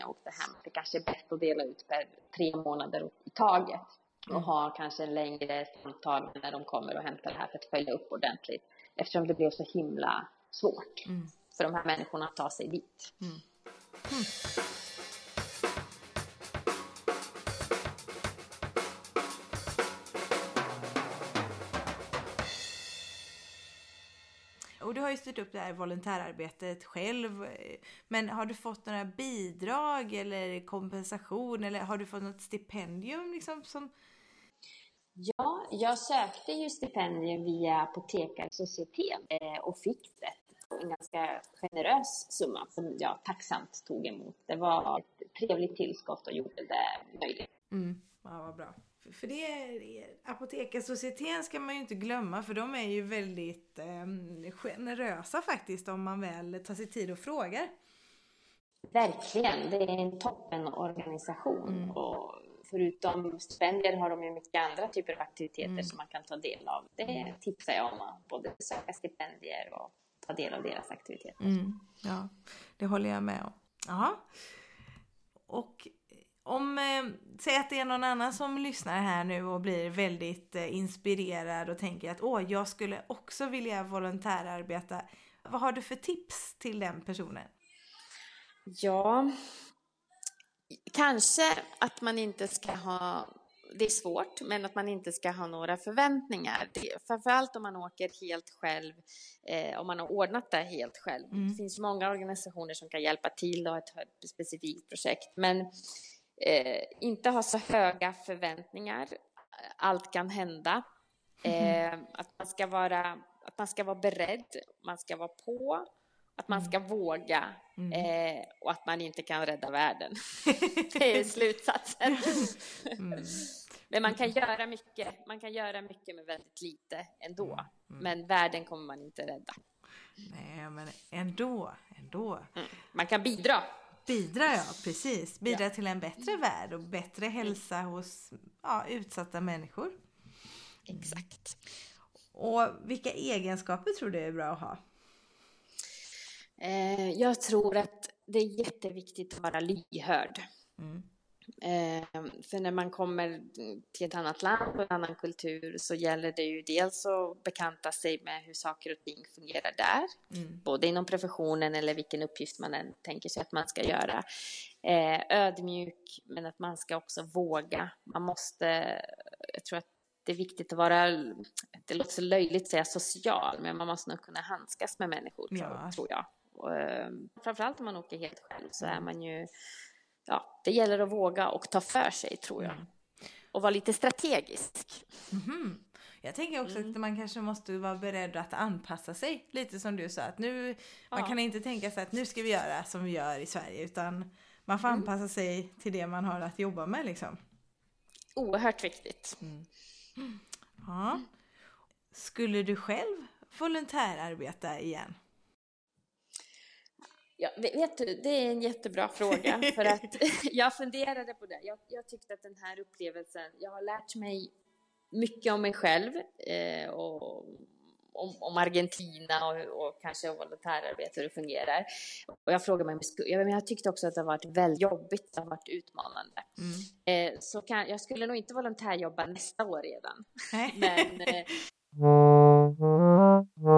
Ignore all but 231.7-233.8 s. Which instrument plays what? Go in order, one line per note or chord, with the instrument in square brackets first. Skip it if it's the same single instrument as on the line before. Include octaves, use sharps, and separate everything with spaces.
[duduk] D3
D#3
F3
G3
D#3